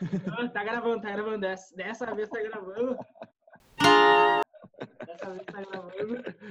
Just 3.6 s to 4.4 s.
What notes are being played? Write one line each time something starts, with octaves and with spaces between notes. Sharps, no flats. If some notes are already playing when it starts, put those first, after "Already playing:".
D4 F4 G#4 A#5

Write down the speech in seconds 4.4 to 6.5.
Dessa vez tá gravando.